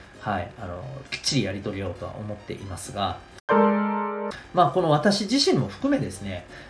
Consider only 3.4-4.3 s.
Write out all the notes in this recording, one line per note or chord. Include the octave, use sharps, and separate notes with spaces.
G#3 A4 A#4 D5 C6 G6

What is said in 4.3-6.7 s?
まあこの私自身も含めですね